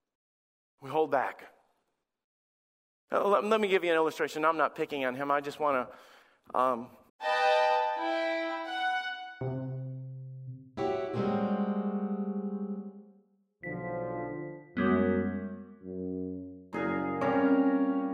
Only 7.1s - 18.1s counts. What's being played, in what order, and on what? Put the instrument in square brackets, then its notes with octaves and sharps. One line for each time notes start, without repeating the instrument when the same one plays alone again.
[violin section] B4 D#5 G5 A5
E4 G5
F#5
[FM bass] C3
[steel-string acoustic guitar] E4 F#4 G4 C#5
G3 G#3 A#3 C4 C#4 F#4
[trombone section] B1 D3 F3 [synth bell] B6
[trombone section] F#2 [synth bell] G3 G#3 B3
[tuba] F#2
[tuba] F#1 [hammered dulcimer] A#2 G#4 A#4
[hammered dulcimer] G3 A#4 A#5 [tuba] C4 [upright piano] C#4